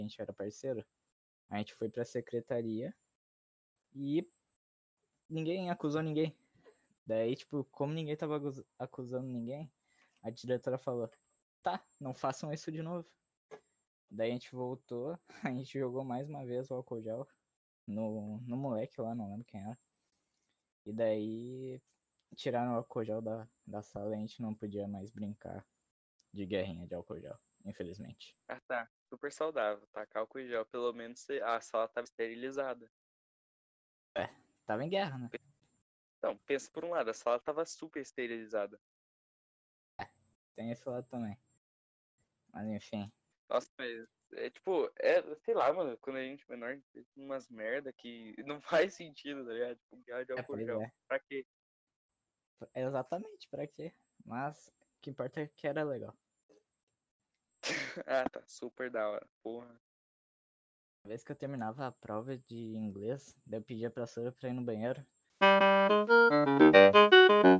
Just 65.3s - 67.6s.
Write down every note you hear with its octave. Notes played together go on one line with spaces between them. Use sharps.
G3
G3
G#3
A#3
D3
C#3
D#2
G2
G#3
F#4
G#3
F#2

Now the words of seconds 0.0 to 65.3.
a gente era parceiro. A gente foi pra secretaria e ninguém acusou ninguém. Daí, tipo, como ninguém tava acusando ninguém, a diretora falou: tá, não façam isso de novo. Daí a gente voltou, a gente jogou mais uma vez o álcool gel no, no moleque lá, não lembro quem era. E daí tiraram o álcool gel da, da sala e a gente não podia mais brincar de guerrinha de álcool gel, infelizmente. Ah tá, super saudável, tá? Álcool gel, pelo menos a sala tava esterilizada. É, tava em guerra, né? Não, pensa por um lado, a sala tava super esterilizada. É, tem esse lado também. Mas enfim. Nossa, mas é tipo, é, sei lá, mano, quando a gente é menor, tem umas merda que não faz sentido, tá ligado? Tipo, guerra de álcool gel. É. Pra quê? Exatamente, pra quê? Mas o que importa é que era legal. ah, tá super da hora, porra. Uma vez que eu terminava a prova de inglês, daí eu pedia pra professora pra ir no banheiro,